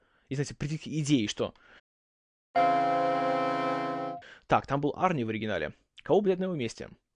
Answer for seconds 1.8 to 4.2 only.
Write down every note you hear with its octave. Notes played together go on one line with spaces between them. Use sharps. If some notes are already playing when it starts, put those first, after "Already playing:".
C#3 E3 C4 F5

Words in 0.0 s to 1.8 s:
И, знаете, прийти к идее, что...